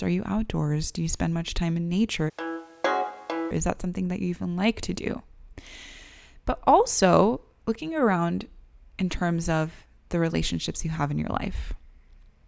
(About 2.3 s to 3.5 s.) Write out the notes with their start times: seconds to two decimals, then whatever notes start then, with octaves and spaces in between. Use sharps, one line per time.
2.38 E3
2.84 G#3 C#4 F#4
3.30 E3